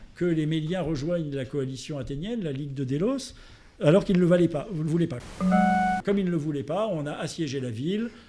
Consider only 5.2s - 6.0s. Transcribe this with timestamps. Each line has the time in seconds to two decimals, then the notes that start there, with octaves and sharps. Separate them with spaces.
5.41 F#3
5.52 G#3 F#5